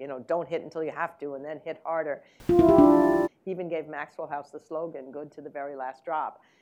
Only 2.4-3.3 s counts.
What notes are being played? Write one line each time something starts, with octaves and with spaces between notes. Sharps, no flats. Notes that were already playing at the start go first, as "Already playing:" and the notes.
F4
E4
G4
D4